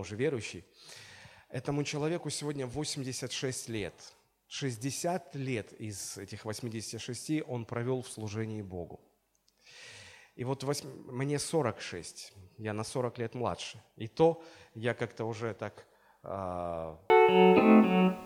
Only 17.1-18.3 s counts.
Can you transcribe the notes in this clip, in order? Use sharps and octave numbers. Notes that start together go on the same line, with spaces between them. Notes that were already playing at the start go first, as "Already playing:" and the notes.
Already playing: F#4 A4
F#3
A3 C4 D#4
F#3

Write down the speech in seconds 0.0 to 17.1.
уже верующий. Этому человеку сегодня 86 лет– 60 лет из этих 86 он провел в служении Богу. И вот 8, мне 46, я на 40 лет младше. И то я как-то уже так э,